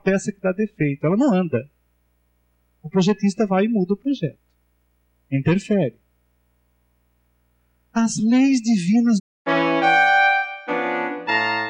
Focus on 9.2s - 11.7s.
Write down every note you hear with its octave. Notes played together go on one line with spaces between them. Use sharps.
E3 C#4
D5 F#5 G5
F3 B3 C#4 D4
A2 F5 A5 A#5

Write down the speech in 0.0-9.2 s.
peça que dá defeito, ela não anda. O projetista vai e muda o projeto. Interfere. As leis divinas